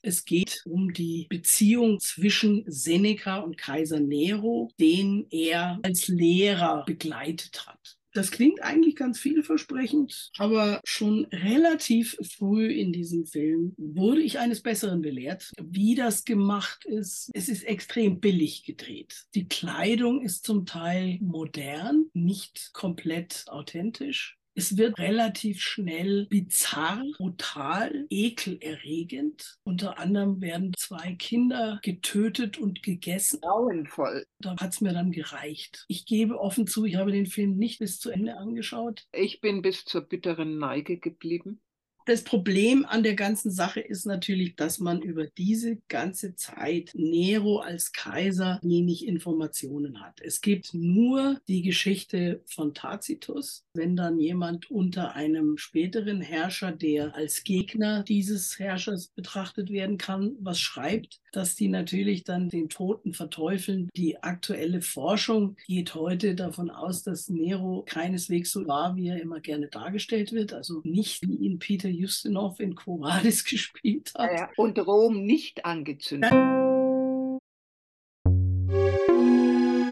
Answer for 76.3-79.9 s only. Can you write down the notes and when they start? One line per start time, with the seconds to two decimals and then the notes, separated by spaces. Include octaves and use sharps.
76.31 C4
78.26 F#2
78.66 G4 C#5
79.09 B3 F4 G#5 G#6